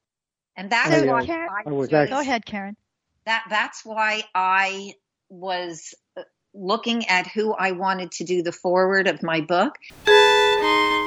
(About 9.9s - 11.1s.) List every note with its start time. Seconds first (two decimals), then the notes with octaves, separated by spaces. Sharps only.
10.07 G#4 B4 A5
10.59 D#4 C6